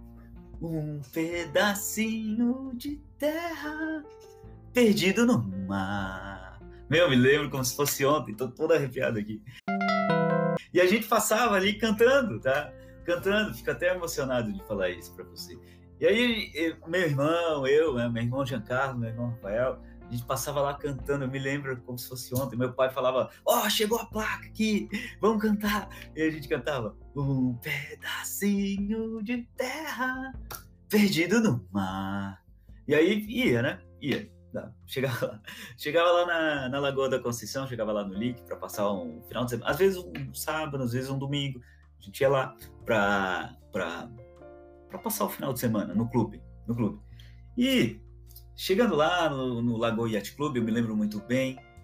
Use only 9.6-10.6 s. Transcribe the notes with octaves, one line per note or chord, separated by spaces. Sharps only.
G3 F5
F5
E5
E3 B4
C5